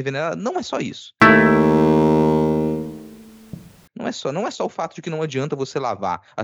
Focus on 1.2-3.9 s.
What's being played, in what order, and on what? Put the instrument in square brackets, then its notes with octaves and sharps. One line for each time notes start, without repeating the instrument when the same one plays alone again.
[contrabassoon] D#2 [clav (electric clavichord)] A3 E4